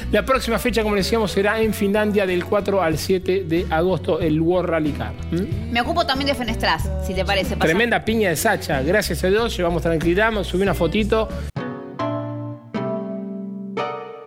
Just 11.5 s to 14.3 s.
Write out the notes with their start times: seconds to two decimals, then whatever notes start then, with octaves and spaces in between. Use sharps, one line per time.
11.56 C#3 F#3 B3
11.99 A#2 D4 E5 C6
12.74 C3 G3 A3
13.77 A4 A#4 D5 D#5 F#5